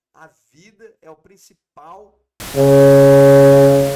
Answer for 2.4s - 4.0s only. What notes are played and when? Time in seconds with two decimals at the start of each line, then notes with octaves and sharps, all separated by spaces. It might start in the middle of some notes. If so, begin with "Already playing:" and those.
2.57 C#3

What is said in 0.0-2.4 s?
A vida é o principal